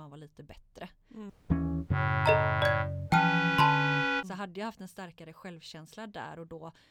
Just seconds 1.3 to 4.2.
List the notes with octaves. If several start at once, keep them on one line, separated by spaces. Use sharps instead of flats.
D#2 E3 C#4
F#2 A2 C#3
A4 D#5 A#5
D5 G#6
E3 F3 C#4 B4 G5 A5 F6
D3 A5 B5 C6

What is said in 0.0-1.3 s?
man vara lite bättre. Mm.